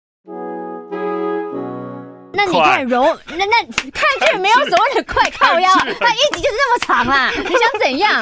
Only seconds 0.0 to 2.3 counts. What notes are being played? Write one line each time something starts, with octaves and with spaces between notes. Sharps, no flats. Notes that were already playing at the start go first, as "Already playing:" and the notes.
F#3 B3 E4 G#4
F#3 E4 G#4
B2 F#3 C#4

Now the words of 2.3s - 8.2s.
那，你看柔，那那看剧没有所谓的快靠腰，那一集就是那么长啊！你想怎样？